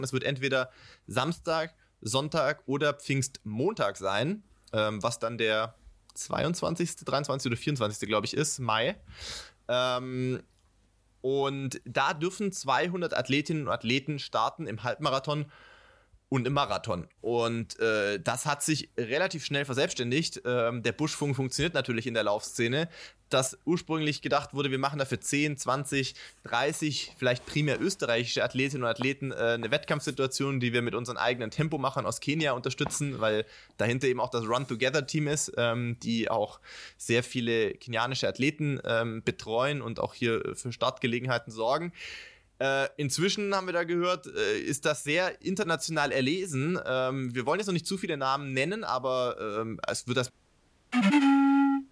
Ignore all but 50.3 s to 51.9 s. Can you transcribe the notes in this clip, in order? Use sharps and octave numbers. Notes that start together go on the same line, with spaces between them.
B3
G3
D4
C#4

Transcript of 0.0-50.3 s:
Es wird entweder Samstag, Sonntag oder Pfingstmontag sein, ähm, was dann der 22., 23. oder 24. glaube ich ist, Mai. Ähm, und da dürfen 200 Athletinnen und Athleten starten im Halbmarathon und im Marathon. Und äh, das hat sich relativ schnell verselbstständigt. Ähm, der Buschfunk funktioniert natürlich in der Laufszene. Dass ursprünglich gedacht wurde, wir machen dafür 10, 20, 30, vielleicht primär österreichische Athletinnen und Athleten äh, eine Wettkampfsituation, die wir mit unseren eigenen Tempomachern aus Kenia unterstützen, weil dahinter eben auch das Run-Together-Team ist, ähm, die auch sehr viele kenianische Athleten ähm, betreuen und auch hier für Startgelegenheiten sorgen. Äh, inzwischen haben wir da gehört, äh, ist das sehr international erlesen. Ähm, wir wollen jetzt noch nicht zu viele Namen nennen, aber ähm, es wird das